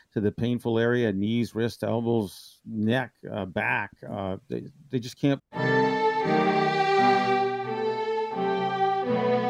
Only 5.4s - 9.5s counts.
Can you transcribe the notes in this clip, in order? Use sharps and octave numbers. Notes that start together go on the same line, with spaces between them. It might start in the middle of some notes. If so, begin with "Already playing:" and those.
C3 D#3 G3 A4
D#3 F#3 A3 G4
B2 G3
B2 A3 A4
C3 F#3 A3 G4
B2 F#3 A3 B3